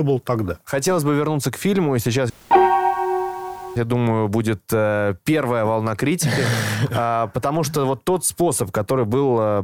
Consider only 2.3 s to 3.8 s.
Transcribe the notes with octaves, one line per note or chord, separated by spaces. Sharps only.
F#4 G5 A#5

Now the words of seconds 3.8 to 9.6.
я думаю, будет э, первая волна критики, а, потому что вот тот способ, который был э,